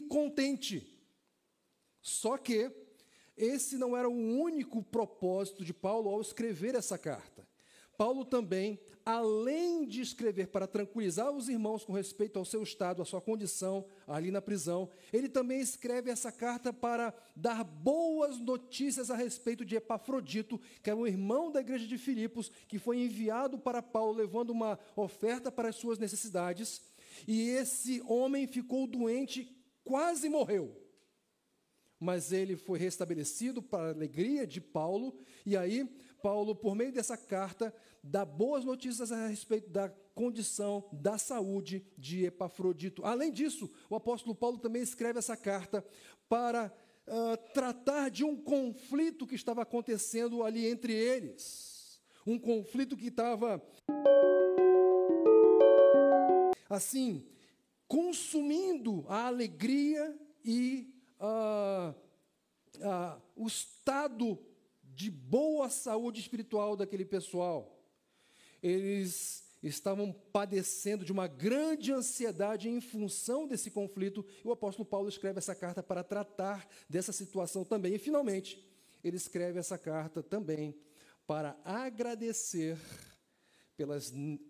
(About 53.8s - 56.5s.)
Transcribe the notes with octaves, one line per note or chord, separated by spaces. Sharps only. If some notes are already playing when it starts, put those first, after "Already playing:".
D4
C#5
F#4
F#4
F#4
C#5
C#5
E4
A4
F#4
C#5
C#5
C#4
F#5
F#4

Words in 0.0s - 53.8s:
contente. Só que esse não era o único propósito de Paulo ao escrever essa carta. Paulo também, além de escrever para tranquilizar os irmãos com respeito ao seu estado, à sua condição ali na prisão, ele também escreve essa carta para dar boas notícias a respeito de Epafrodito, que é um irmão da igreja de Filipos, que foi enviado para Paulo levando uma oferta para as suas necessidades. E esse homem ficou doente, quase morreu mas ele foi restabelecido para a alegria de Paulo, e aí Paulo, por meio dessa carta, dá boas notícias a respeito da condição da saúde de Epafrodito. Além disso, o apóstolo Paulo também escreve essa carta para uh, tratar de um conflito que estava acontecendo ali entre eles. Um conflito que estava,